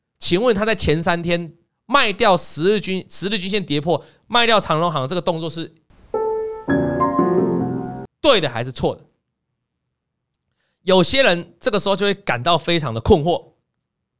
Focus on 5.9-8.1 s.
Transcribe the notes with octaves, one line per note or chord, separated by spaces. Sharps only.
A4
E1 C#2 F#2 D5 G#6
D5 F5 A#5 C6
F3 A3 F#4
C3 F3 A3
C2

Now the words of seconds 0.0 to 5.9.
请问她在前三天卖掉十日均十日均线跌破，卖掉长荣行这个动作是？”